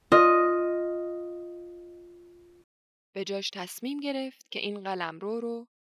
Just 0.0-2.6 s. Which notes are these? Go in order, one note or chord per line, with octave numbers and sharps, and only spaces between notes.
F4 D#5